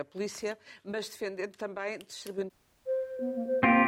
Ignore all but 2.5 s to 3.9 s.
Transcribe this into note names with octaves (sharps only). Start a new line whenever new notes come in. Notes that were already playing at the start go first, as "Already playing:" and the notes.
C5
B3
A#3
C5
A#3 C4 F4 G4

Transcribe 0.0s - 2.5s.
a polícia, mas defendendo também, distribuindo